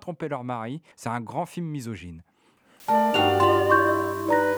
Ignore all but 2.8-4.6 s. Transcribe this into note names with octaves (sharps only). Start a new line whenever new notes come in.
A3 A#4 D5 A5
G2 D#4 F#4 F5 G5 F7
F4 F#5 A5 B5 C6
E4 C6 C#6 G6
D#4 B4 D5 A#5 A#6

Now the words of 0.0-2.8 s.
tromper leur mari. C'est un grand film misogyne.